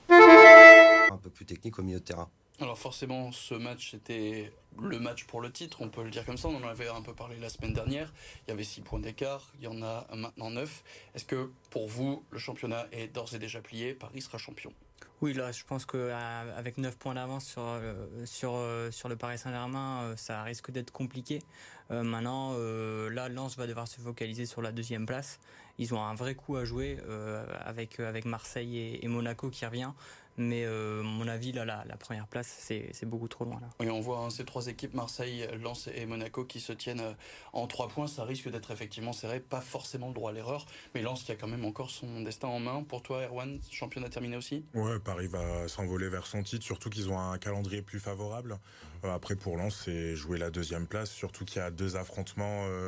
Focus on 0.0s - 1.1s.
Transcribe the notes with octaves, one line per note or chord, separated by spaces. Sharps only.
F4
A4
E4
A4
E5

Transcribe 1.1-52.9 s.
un peu plus techniques au milieu de terrain. Alors forcément, ce match c'était le match pour le titre, on peut le dire comme ça. On en avait un peu parlé la semaine dernière. Il y avait 6 points d'écart, il y en a maintenant 9. Est-ce que pour vous, le championnat est d'ores et déjà plié? Paris sera champion oui, là, je pense qu'avec 9 points d'avance sur, euh, sur, euh, sur le Paris Saint-Germain, euh, ça risque d'être compliqué. maintenant, là, Lens va devoir se focaliser sur la deuxième place. Ils ont un vrai coup à jouer avec, avec Marseille et, et, Monaco qui revient. Mais euh, mon avis, là, la, première place, c'est beaucoup trop loin. Là. Oui, on voit hein, ces trois équipes, Marseille, Lens et Monaco, qui se tiennent euh, en trois points. Ça risque d'être effectivement serré. Pas forcément le droit à l'erreur. Mais Lens qui a quand même encore son destin en main. Pour toi, Erwan, championnat terminé aussi? Ouais, Paris va s'envoler vers son titre. Surtout qu'ils ont un calendrier plus favorable. Euh, après, pour Lens, c'est jouer la deuxième place. Surtout qu'il y a deux affrontements